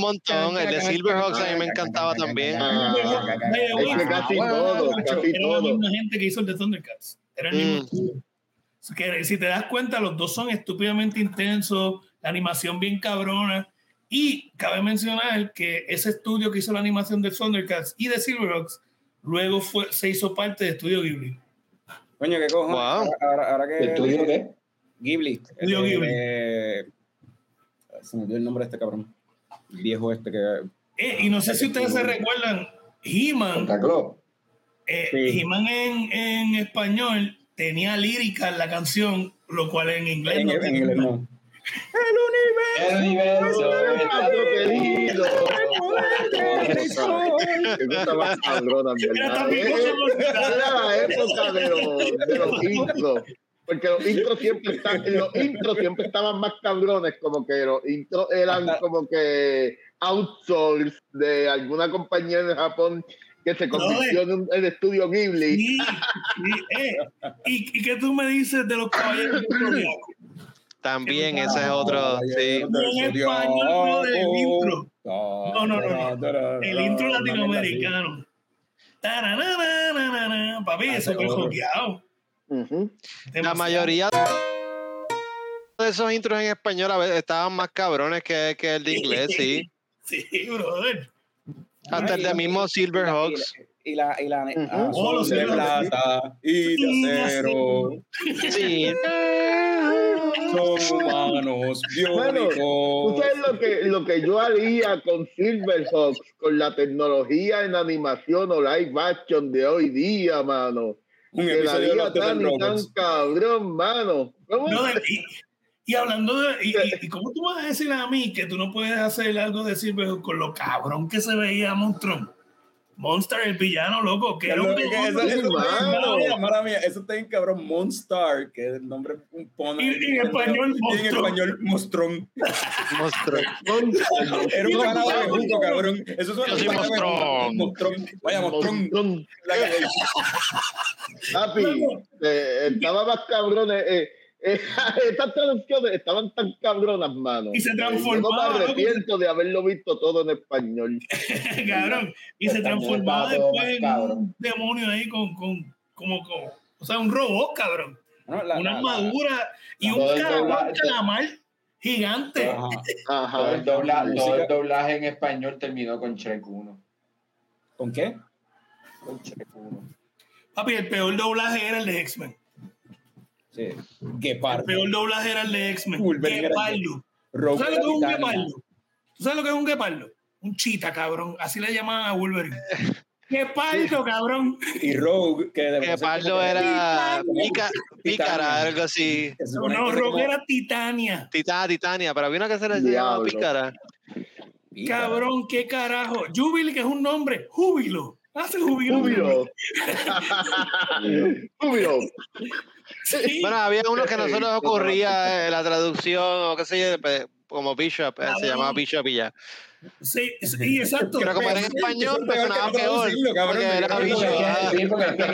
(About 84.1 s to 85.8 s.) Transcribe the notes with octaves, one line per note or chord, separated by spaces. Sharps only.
E3 B3 F4 B4
D#4 C5 D#5
A#4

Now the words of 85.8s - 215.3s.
de esos intros en español a veces estaban más cabrones que, que el de inglés, sí. Sí, brother. Hasta el de mismo Silverhawks. Y la, y la, Ujú. ah, Oh, los de Silverhawks. plata y de acero. Sí. Son humanos Bueno, ¿Tú biónicos. sabes lo que, lo que yo haría con Silverhawks, con la tecnología en animación o live action de hoy día, mano? Un Que la Dead tan y tan cabrón, mano. ¿Cómo? Brother, y, y hablando de. Y, cómo tú vas a decir a mí que tú no puedes hacer algo de Silverhawk con lo cabrón que se veía Monstrum? Monster, el villano, loco, que era un que eso- está en cabrón. Monstar, que es el nombre un pone. Y- y en español, Y en monstruo. español, monstrón. Monstruo. Era un pana de bejuco, cabrón. Eso suena de monstrón. Monstrón. Vaya, monstrón. Monstrón. La que- Papi, eh, estaba más cabrón. Eh, eh, estas traducciones estaban tan cabronas, mano. Y se Eh, Yo no transformaba, me arrepiento de haberlo visto todo en español. cabrón. Y se transformaba después en cabrón. un demonio ahí con, con como, como, o sea, un robot, cabrón. No, la- una armadura y un calamar, gigante. Ajá. Todo Ajá. el, dobla- música. todo el doblaje en español terminó con Shrek 1. ¿Con qué? Con Shrek 1. Papi, el peor doblaje era el de X-Men. Sí. El Guepardo. peor doblaje era el de X-Men. Guepardo. ¿Tú sabes lo que es un Titania. guepardo? ¿Tú sabes lo que es un guepardo? Un chita, cabrón. Así le llamaban a Wolverine. Guepardo, cabrón. Y Rogue, que de Que Pardo era pica- pícara, algo así. No, no, Rogue como- era Titania. Tita, Titania, pero había una que se le llamaba. Pícara. Cabrón, qué carajo. Jubilee, que es un nombre. Júbilo. Hace júbilo. Júbilo. Júbilo. Sí. Bueno, había uno que no se nos ocurría eh, la traducción o qué sé yo, como Bishop, eh, se llamaba Bishop y ya. Sí, sí, exacto. Pero como era en español, es pues sonaba peor. cabrón, Porque era bicho. ah. sí, porque en